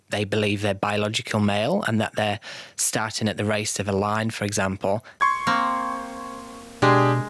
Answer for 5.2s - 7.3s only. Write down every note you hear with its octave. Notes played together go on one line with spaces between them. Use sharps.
C6 C#6 G#6
A#3 C4
B2 G#3 D4 G4 G#4